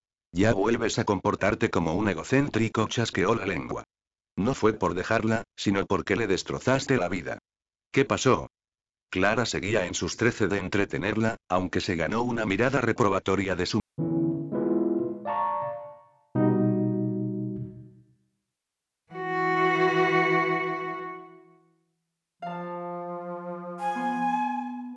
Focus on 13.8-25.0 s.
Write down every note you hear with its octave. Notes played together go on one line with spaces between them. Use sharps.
D3 E3 B3 C#4 E4
G#3 B3 E4 F4 B4
D5 F5 A5 A#5 C#6
B2 G3 D#4 F#4
E3 F#4
F3 F5 A5
G#5
B3 C6